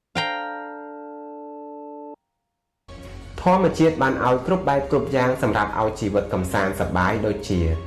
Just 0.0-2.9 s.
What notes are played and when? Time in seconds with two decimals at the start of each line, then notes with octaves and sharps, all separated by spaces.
0.15 D4 A4 F5 G5 A#5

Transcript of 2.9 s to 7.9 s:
ធម្មជាតិបានឲ្យគ្រប់បែបគ្រប់យ៉ាងសម្រាប់ឲ្យជីវិតកំសាន្តសប្បាយដូចជា